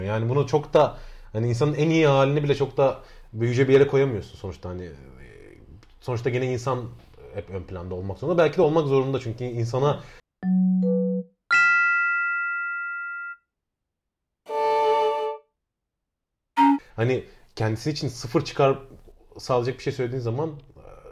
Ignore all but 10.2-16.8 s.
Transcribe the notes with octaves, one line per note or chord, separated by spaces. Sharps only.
F#3
B4
F6 B6 E7
A4 D5
C#4 A#5